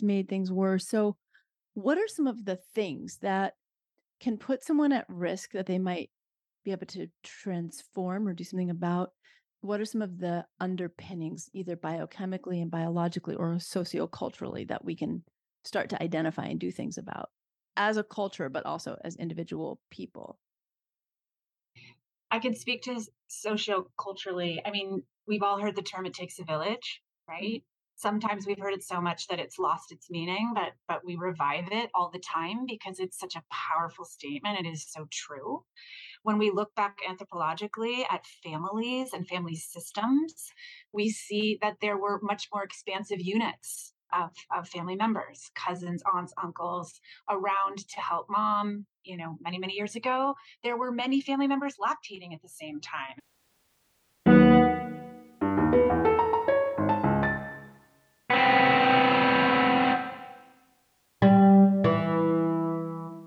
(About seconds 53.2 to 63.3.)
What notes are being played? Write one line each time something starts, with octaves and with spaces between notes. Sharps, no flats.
D#2 F#3 B3 F#5
G2
D#2
B3
E2
A4
A#5
A#5
C#5
G#1
A5
C#2
A6
B3 C4
G3
E3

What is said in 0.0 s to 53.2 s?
made things worse. So, what are some of the things that can put someone at risk that they might be able to transform or do something about? What are some of the underpinnings, either biochemically and biologically or socioculturally, that we can start to identify and do things about as a culture, but also as individual people? I can speak to socioculturally. I mean, we've all heard the term "it takes a village," mm-hmm. right? Sometimes we've heard it so much that it's lost its meaning, but but we revive it all the time because it's such a powerful statement. It is so true. When we look back anthropologically at families and family systems, we see that there were much more expansive units of, of family members, cousins, aunts, uncles around to help mom. You know, many, many years ago, there were many family members lactating at the same time.